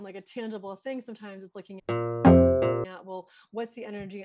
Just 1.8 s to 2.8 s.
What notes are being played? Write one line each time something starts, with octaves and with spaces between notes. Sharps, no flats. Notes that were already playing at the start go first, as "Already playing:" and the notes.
A#2
F2 C3 F3 C4
A#2